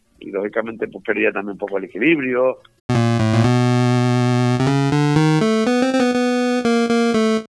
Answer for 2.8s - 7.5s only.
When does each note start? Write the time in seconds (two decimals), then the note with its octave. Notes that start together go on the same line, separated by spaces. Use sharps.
2.89 B2
2.95 A#2
3.20 A2
3.34 A#2
3.44 B2
4.60 C3
4.67 C#3
4.92 D3
5.16 D#3
5.41 A3
5.67 B3
5.82 C4
5.94 C4
5.99 B3
6.15 B3
6.65 A#3
6.89 A#3
7.14 A3